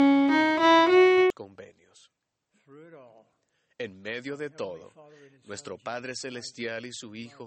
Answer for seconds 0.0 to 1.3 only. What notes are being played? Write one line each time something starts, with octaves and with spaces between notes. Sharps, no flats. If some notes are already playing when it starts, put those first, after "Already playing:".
Already playing: C#4
D#4
E4
F#4